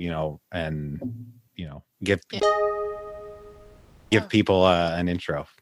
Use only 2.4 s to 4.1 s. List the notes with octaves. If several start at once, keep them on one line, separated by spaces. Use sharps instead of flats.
G#4 D#5